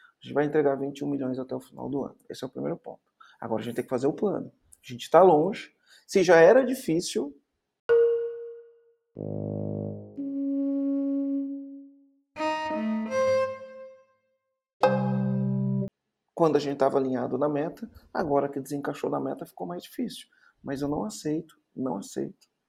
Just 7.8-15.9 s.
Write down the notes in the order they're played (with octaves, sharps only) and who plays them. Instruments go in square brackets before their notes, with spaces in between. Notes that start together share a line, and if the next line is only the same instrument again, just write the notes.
[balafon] A#4
[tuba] G#1
C#4
[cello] D#4
A3
C5
[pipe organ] C3 G3 [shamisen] C5 G#5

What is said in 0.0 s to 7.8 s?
A gente vai entregar 21 milhões até o final do ano. Esse é o primeiro ponto. Agora a gente tem que fazer o plano. A gente está longe. Se já era difícil